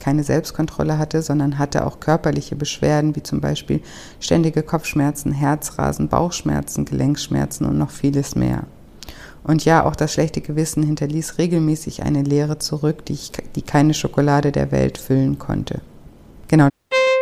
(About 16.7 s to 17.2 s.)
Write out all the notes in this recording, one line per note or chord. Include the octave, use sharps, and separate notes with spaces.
C5